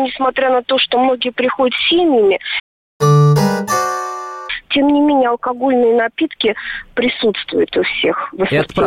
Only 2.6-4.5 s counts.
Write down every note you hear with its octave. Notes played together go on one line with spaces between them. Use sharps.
D3 D5
G3 G#3 A#4 B4
F#4 C5 D5 D#5 A5